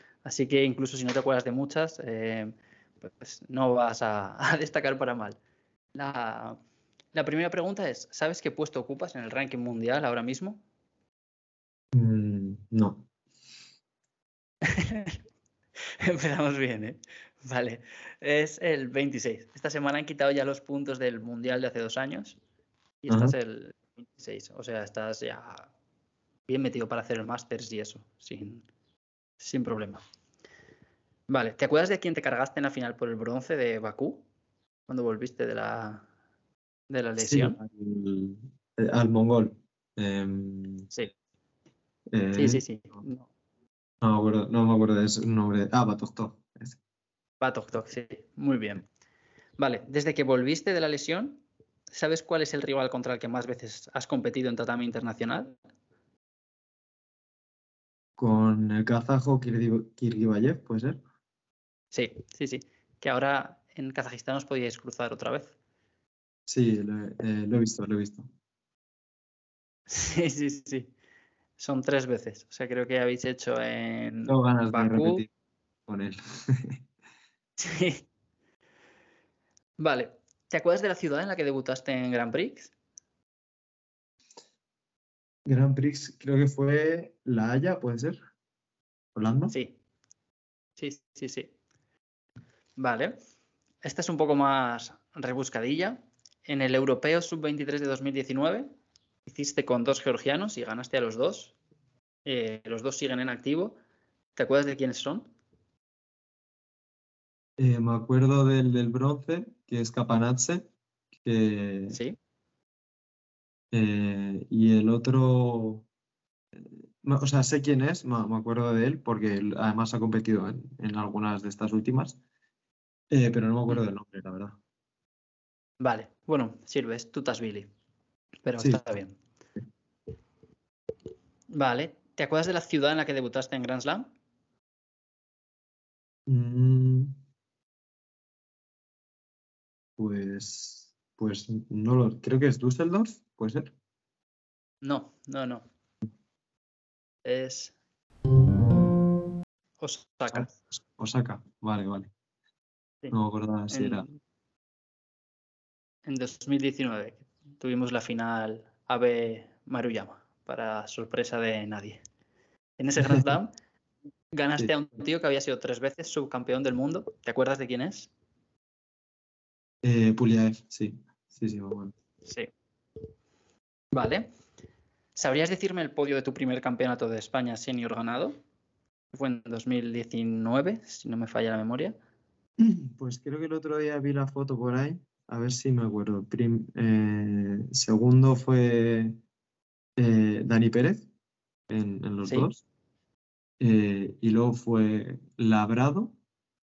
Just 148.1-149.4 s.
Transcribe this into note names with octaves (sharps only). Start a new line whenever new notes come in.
C3
F#2
G2
A#2
F3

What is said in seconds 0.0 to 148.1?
Así que incluso si no te acuerdas de muchas, eh, pues no vas a, destacar para mal. La, la, primera pregunta es, ¿sabes qué puesto ocupas en el ranking mundial ahora mismo? Mm, no. Empezamos bien, ¿eh? Vale, es el 26. Esta semana han quitado ya los puntos del mundial de hace dos años y estás el 26. O sea, estás ya bien metido para hacer el Masters y eso, sin, sin problema. Vale, ¿te acuerdas de quién te cargaste en la final por el bronce de Bakú? Cuando volviste de la, de la lesión. al, mongol. Em, sí. Sí, sí, sí. No. me acuerdo, no me acuerdo de su nombre. Ah, Batoktok. Batoktok, sí. Muy bien. Vale, desde que volviste de la lesión, ¿sabes cuál es el rival contra el que más veces has competido en tatami internacional? Con el kazajo Kirgibayev, ¿puede ser? Sí, sí, sí. Que ahora en Kazajistán os podíais cruzar otra vez. Sí, lo, he eh, visto, lo he visto. Sí, sí, sí. Son tres veces. O sea, creo que habéis hecho en. Tengo ganas de repetir con él. sí. Vale. ¿Te acuerdas de la ciudad en la que debutaste en Grand Prix? Grand Prix, creo que fue La Haya, ¿puede ser? ¿Holanda? Sí. Sí, sí, sí. Vale. Esta es un poco más rebuscadilla. En el Europeo Sub-23 de 2019 hiciste con dos georgianos y ganaste a los dos. Eh, los dos siguen en activo. ¿Te acuerdas de quiénes son? Eh, me acuerdo del, del, bronce, que es Capanazze. sí. Eh, y el otro, o sea, sé quién es, me, acuerdo de él, porque además ha competido en, en algunas de estas últimas. Pero no me acuerdo del nombre, la verdad. Vale, bueno, sirves, Tutasvili. Pero está bien. Vale, ¿te acuerdas de la ciudad en la que debutaste en Grand Slam? Mm. pues, pues no lo, creo que es Düsseldorf, puede ser. No, no, no. Es